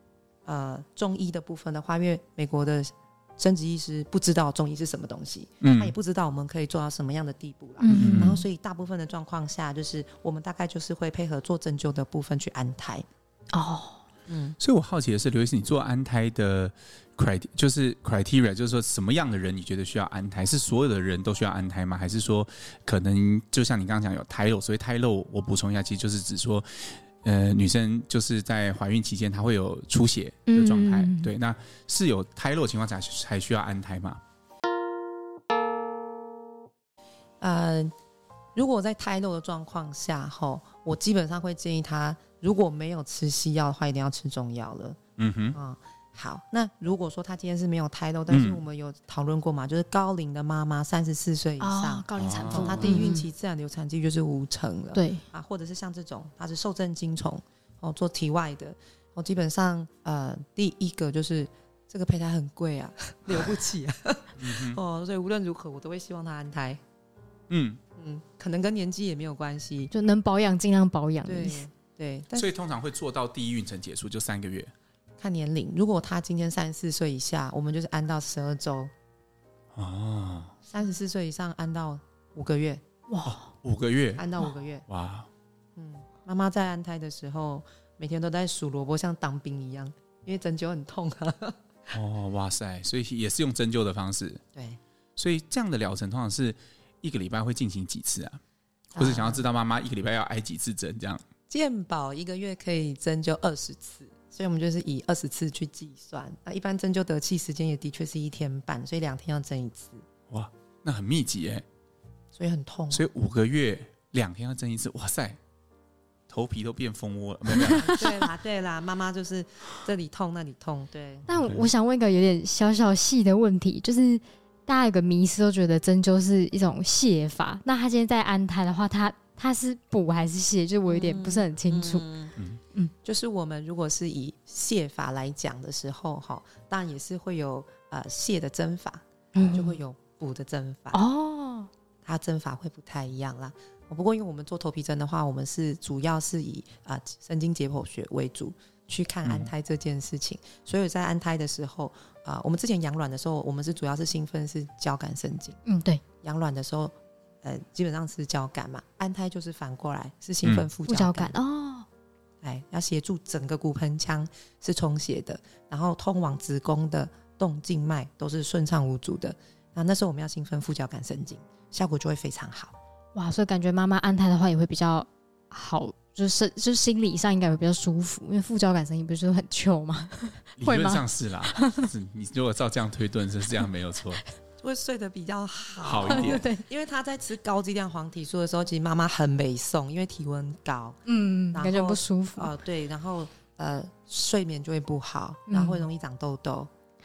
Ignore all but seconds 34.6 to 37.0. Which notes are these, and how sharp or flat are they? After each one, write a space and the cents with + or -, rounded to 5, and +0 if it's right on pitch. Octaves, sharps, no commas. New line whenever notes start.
F4 -10 A#4 +0
A#3 +0 A4 -30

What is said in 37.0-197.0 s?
呃，如果在胎漏的状况下，哈，我基本上会建议她，如果没有吃西药的话，一定要吃中药了。嗯哼，啊、嗯。好，那如果说她今天是没有胎漏，但是我们有讨论过嘛，嗯、就是高龄的妈妈，三十四岁以上，哦、高龄产妇，她第一孕期自然流产几率就是五成了。对啊，或者是像这种，她是受精精虫哦，做体外的，哦，基本上呃，第一个就是这个胚胎很贵啊，留不起啊，嗯、 哦，所以无论如何，我都会希望她安胎。嗯嗯，可能跟年纪也没有关系，就能保养尽量保养。对对，所以通常会做到第一孕程结束就三个月。看年龄，如果他今天三十四岁以下，我们就是安到十二周。哦，三十四岁以上安到五个月。哇，五个月，安到五个月。哇，嗯，妈妈在安胎的时候，每天都在数萝卜，像当兵一样，因为针灸很痛啊。哦，哇塞，所以也是用针灸的方式。对，所以这样的疗程通常是一个礼拜会进行几次啊？或者想要知道妈妈一个礼拜要挨几次针？这样，健保一个月可以针灸二十次。所以我们就是以二十次去计算，那一般针灸得气时间也的确是一天半，所以两天要针一次。哇，那很密集哎，所以很痛。所以五个月两天要针一次，哇塞，头皮都变蜂窝了。没有。对啦对啦，妈妈就是这里痛那里痛。对。那我想问一个有点小小细的问题，就是大家有个迷思都觉得针灸是一种泻法，那他今天在安胎的话，他他是补还是泻？就我有点不是很清楚。嗯。嗯嗯，就是我们如果是以泻法来讲的时候，哈，当然也是会有呃泻的针法，就会有补的针法哦，它针法会不太一样啦。不过因为我们做头皮针的话，我们是主要是以啊、呃、神经解剖学为主去看安胎这件事情，嗯、所以在安胎的时候啊、呃，我们之前养卵的时候，我们是主要是兴奋是交感神经，嗯，对，养卵的时候呃基本上是交感嘛，安胎就是反过来是兴奋副交感、嗯、哦。哎，要协助整个骨盆腔是充血的，然后通往子宫的动静脉都是顺畅无阻的。那那时候我们要兴奋副交感神经，效果就会非常好。哇，所以感觉妈妈安胎的话也会比较好，就是就是心理上应该会比较舒服，因为副交感神经不是很糗吗？理论上是啦，是你如果照这样推断是这样没有错。会睡得比较好，好一点。对，因为他在吃高剂量黄体素的时候，其实妈妈很没送，因为体温高，嗯，感觉不舒服。哦，对，然后呃，睡眠就会不好，然后会容易长痘痘，